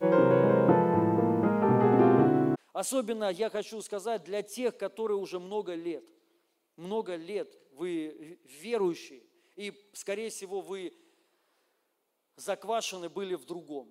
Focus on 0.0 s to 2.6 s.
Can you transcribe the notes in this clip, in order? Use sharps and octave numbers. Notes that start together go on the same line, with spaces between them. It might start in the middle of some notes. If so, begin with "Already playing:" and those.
Already playing: E3 F#3 B4 C#5
A#4 C5
C3
B4 C#5
G#3
A#4 C5
F3 A4 B4
A2
A#3
G#3 G#4 A#4
G4 A4
B2
F#4 G#4
C4
F4 G4
D3 E4 F#4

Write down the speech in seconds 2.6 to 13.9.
особенно я хочу сказать для тех, которые уже много лет, много лет вы верующие, и, скорее всего, вы заквашены были в другом.